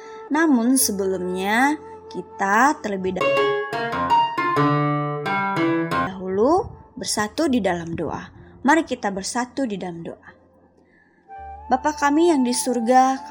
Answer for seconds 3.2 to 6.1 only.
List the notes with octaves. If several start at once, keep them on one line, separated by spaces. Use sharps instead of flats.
C#5
G#4
A#3
F2
A#5
F4
D3
G3
E3
F2